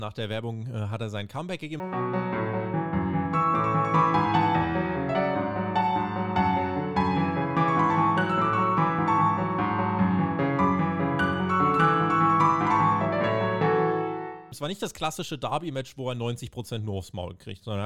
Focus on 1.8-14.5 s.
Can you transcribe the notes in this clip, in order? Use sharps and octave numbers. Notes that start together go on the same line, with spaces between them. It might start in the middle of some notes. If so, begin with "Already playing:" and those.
Already playing: F#3
B2
F#3
A2
F#3
E3
F#2
E3
E3 C#6 E6
A2 D6
C#6 E6
E3
C#6
E3 B5 D6
G#2 G#5 B5
E3 F#5 A5
E2
F#3
C#3
E5
F#3 D5 F#5
G#2
F#3
F#3 F#5 A5
G#2
F#3
F#2 F#5 A5
F#3
D3
F#2 G#5 B5
E3
C#3
E3 D6
C#6
G#2 B5
A5 C#6
E3
F#3 F#6
E6
A2 D6
F#3 C#6 E6
E3 B5 D6
G#2
A5 C#6
E3
F#3
G#2
F#3
F#2
E3
C#3
F#2 B5 D6
E3
C#3
F#2 D6 F#6
F#3
C#6 E6
D3
E6
E3 D6 F#6
G#2
C#6 E6
E3
C#6
E3 B5 D6
G#2
B5
A5 C#6
E3
F#3 E5
D5
A2 C#5 E5
F#3
E3 F#4 A4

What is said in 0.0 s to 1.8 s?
Nach der Werbung äh, hat er sein Comeback gegeben.